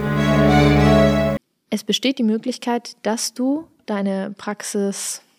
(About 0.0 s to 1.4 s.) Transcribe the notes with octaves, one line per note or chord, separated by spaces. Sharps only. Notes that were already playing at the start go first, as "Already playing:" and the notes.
Already playing: D2 D3 G#3
C#5 E5
D5 F#5
C#5 E5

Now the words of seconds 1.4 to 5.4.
es besteht die Möglichkeit, dass du deine Praxis